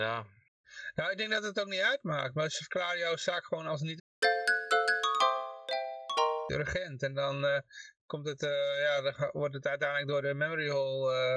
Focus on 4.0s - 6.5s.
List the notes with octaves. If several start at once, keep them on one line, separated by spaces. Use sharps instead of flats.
A4 C5 F5 G6 A6
F#6 G#6
A4 C5 F5 E6 F#6
F#6 G#6
C#6 D#6
D#6
C5 E5 G5 C6 D6
C5 E5 G5
C#6
A#4 D#5 G5 A#5 C6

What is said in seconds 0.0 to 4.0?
ja... Nou, ik denk dat het ook niet uitmaakt. Maar ze verklaren jouw zaak gewoon als niet